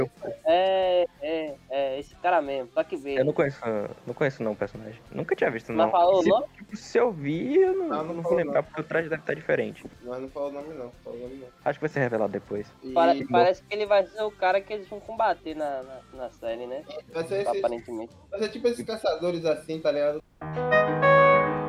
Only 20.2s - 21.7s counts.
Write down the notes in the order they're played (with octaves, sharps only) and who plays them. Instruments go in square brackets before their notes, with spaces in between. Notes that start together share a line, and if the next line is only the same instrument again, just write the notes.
[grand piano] D#2
B3
[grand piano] G#3 [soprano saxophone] D#5
[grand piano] D#3
[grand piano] D#2 [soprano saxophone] C#5
[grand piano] B3
G#3
D#3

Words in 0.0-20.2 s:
um pouco. É, é, é, esse cara mesmo, só que vê. Eu não conheço, não conheço não o personagem. Nunca tinha visto, Mas não. falou o se, nome? tipo, se eu vi, eu não, Não, não não vou falou lembrar, não. porque o traje deve estar diferente. Mas não falou o nome não, falou o nome não. Acho que vai ser revelado depois. E Pare- parece que ele vai ser o cara que eles vão combater na, na, na série, né? vai, ser esse, Aparentemente. vai ser tipo esses caçadores assim, tá ligado?